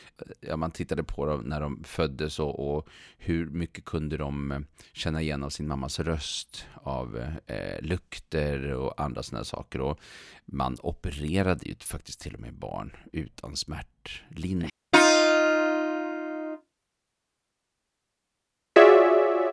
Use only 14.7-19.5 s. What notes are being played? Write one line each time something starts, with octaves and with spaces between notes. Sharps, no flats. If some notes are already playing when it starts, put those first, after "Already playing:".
D#4 F4
F4 F#4 G#4 C#5 D5 E5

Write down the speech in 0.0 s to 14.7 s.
ja, man tittade på dem när de föddes och, och hur mycket kunde de eh, känna igen av sin mammas röst, av eh, lukter och andra sådana saker. Och man opererade ju faktiskt till och med barn utan smärtlindring.